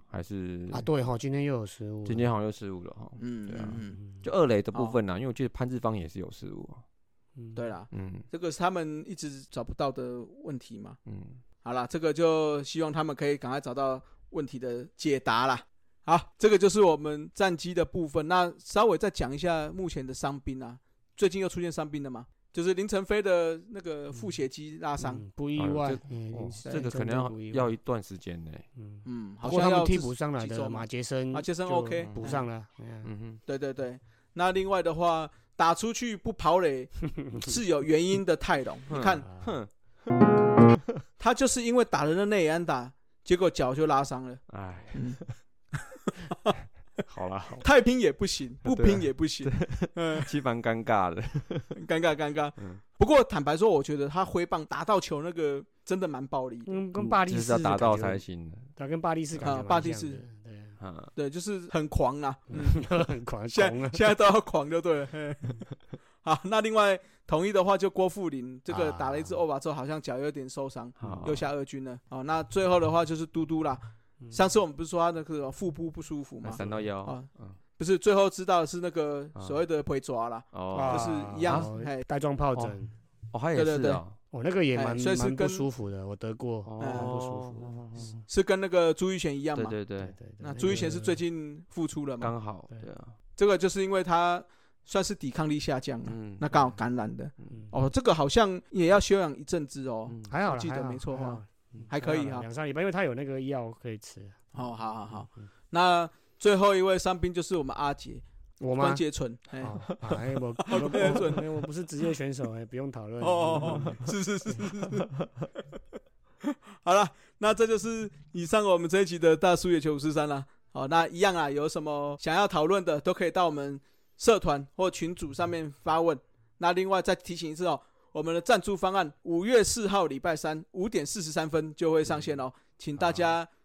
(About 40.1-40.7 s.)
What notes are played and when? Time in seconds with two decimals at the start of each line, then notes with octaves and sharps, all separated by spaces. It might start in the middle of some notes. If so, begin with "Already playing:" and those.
Already playing: B2 F4
40.21 G#3
40.57 A#2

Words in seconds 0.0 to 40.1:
还是啊，对哈，今天又有失误，今天好像又失误了哈，嗯，对啊嗯，嗯就二垒的部分呢，因为我记得潘志芳也是有失误啊，嗯。对啦，嗯。这个是他们一直找不到的问题嘛。嗯，好啦，这个就希望他们可以赶快找到问题的解答啦。好，这个就是我们战机的部分。那稍微再讲一下目前的伤兵啊，最近又出现伤兵了吗？就是林晨飞的那个腹斜肌拉伤，嗯不意外。哦，嗯哦这个可能要要一段时间呢。嗯，嗯，不好像要过他们替补上来的马杰森，马杰森 OK 补上了，嗯，嗯哼，对对对。那另外的话，打出去不跑垒是有原因的。泰隆，你看啊哼，